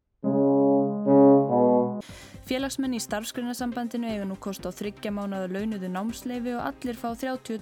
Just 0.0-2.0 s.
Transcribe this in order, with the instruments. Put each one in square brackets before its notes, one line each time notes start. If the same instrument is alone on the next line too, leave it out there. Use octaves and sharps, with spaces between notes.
[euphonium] C#3 [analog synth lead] G#3
[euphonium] C#3
B2